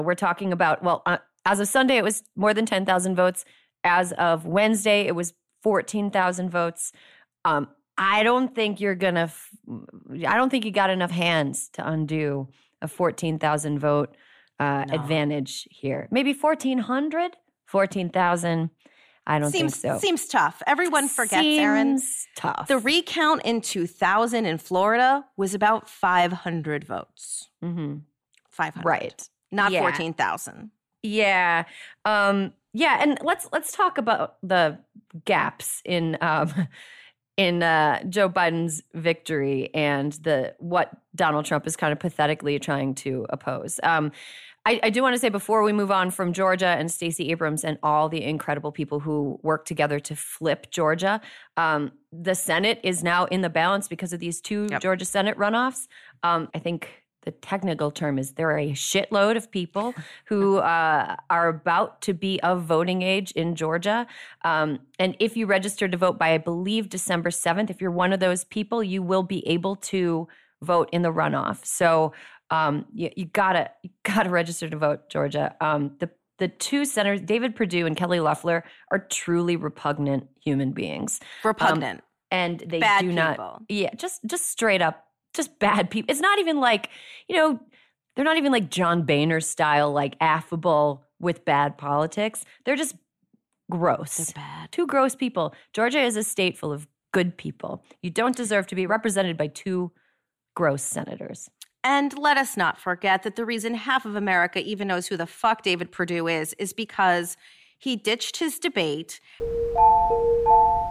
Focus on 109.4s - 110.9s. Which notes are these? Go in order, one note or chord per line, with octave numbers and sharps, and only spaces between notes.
A#4
F5 A5
A#4
F5 A5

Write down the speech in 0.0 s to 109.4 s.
We're talking about, well, uh, as of Sunday, it was more than 10,000 votes. As of Wednesday, it was 14,000 votes. Um, I don't think you're going to, I don't think you got enough hands to undo a 14,000 vote uh, no. advantage here. Maybe 1,400, 14,000. I don't seems, think so. Seems tough. Everyone forgets, seems Erin. tough. The recount in 2000 in Florida was about 500 votes. Mm-hmm. 500. Right. Not yeah. 14,000. Yeah. Um, yeah. And let's, let's talk about the gaps in, um, in uh, Joe Biden's victory and the what Donald Trump is kind of pathetically trying to oppose. Um, I, I do want to say before we move on from Georgia and Stacey Abrams and all the incredible people who work together to flip Georgia, um, the Senate is now in the balance because of these two yep. Georgia Senate runoffs. Um, I think the technical term is there are a shitload of people who uh, are about to be of voting age in Georgia. Um, and if you register to vote by, I believe, December 7th, if you're one of those people, you will be able to vote in the runoff. So um, you, you, gotta you gotta register to vote, Georgia. Um, the the two senators, David Perdue and Kelly Loeffler, are truly repugnant human beings. Repugnant. Um, and they bad do people. not yeah, just just straight up just bad people. It's not even like, you know, they're not even like John Boehner style, like affable with bad politics. They're just gross. They're bad. Two gross people. Georgia is a state full of good people. You don't deserve to be represented by two gross senators. And let us not forget that the reason half of America even knows who the fuck David Perdue is is because he ditched his debate